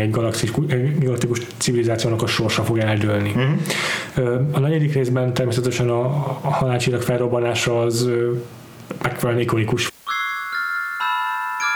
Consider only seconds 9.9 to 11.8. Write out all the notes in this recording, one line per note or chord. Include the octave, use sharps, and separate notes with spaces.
C#6 D6 E6 F#6 G#6 C7
F6 A6
A5 B5 E6 G6 A6 E7
D6 D#6 F6 G#6 A6 D7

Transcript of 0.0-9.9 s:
egy galaktikus, egy galaktikus civilizációnak a sorsa fog eldőlni. Uh-huh. A negyedik részben természetesen a, a halálcsillag felrobbanása az megfelelően ikonikus